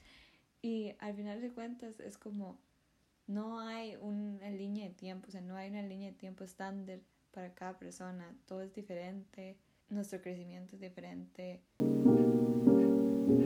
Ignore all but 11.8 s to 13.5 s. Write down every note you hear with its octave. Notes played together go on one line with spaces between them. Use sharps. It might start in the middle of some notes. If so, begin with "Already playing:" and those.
Already playing: C#3 G3 A#3 D#4
B2 A#3 D#4 G4
G3 A#3 C#4
B2 A#3 C#4 G#4